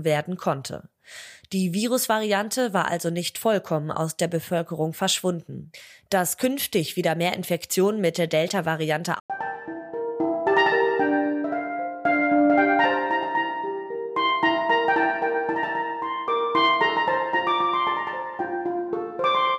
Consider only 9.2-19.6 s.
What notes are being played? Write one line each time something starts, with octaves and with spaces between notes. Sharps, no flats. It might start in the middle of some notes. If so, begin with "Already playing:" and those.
G5
A#4 A5
E4
A#4
E4
G4 A5
A#5
A5
A#4
D4 G5
D4
E5
A4 F5
C5
D4 F5
D4
F5
G4 G5
A#5
C5 A5
E4 A#5
A5
E4 A#5
G4
A#4
E4 C6
E4 A#5
A#4 A#5
G5
E4 A5
A#4 G5
E4 A5
A#5
A5
A#4 A#5
E4 C6
A#4 D6
E4 C6
A4 A#5
A#5
C5 A5
F4 A#5
D6
F4 D6
C6
A4 A5
A#5
A5
C5
F4 G5
F4
A4
C5 D6
C6